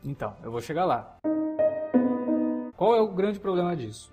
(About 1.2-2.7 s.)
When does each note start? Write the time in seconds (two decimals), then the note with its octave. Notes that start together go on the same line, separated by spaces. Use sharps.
1.24 D#4
1.59 D#5
1.94 B3
2.28 D#4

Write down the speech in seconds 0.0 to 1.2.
Então, eu vou chegar lá.